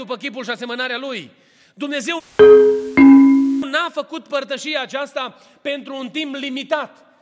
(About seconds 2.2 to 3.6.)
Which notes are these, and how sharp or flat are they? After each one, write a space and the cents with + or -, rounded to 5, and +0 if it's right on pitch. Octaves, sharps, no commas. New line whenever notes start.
C4 +0 G#4 +25
C#4 -30 E4 +0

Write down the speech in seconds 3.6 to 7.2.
n-a făcut părtășia aceasta pentru un timp limitat,